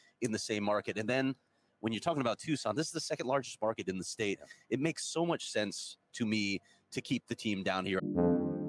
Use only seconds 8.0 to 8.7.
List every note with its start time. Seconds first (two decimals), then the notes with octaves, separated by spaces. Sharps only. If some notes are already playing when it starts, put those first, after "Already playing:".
Already playing: D#3 G3 A#3 D4 F4
8.15 F2